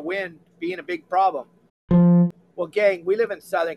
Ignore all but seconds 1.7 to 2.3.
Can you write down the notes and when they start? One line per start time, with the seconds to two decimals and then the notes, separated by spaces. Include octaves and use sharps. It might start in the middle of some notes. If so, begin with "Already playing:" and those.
1.91 F3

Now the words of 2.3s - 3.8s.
Well gang we live in southern